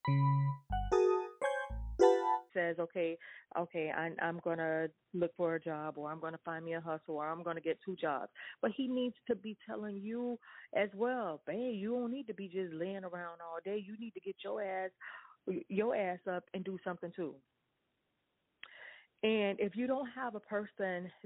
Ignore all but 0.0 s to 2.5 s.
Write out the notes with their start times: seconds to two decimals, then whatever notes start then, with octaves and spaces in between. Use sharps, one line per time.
0.05 C#3 B5
0.70 G1 F#5
0.92 F#4 G#4 A#4 A5 D#6
1.42 C5 C#5 G#5 G6
1.70 A1
1.99 F4 G4 B4 F#5 A5 B5